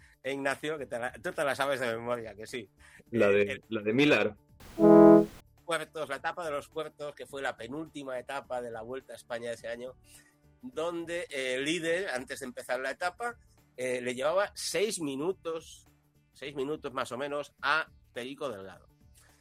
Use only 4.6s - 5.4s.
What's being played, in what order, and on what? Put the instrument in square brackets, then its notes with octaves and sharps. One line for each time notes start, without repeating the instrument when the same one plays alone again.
[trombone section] E3 G#3 E4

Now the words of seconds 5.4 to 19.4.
puertos, la etapa de los puertos, que fue la penúltima etapa de la Vuelta a España de ese año, donde eh, el líder, antes de empezar la etapa, eh, le llevaba seis minutos, seis minutos más o menos, a Perico Delgado.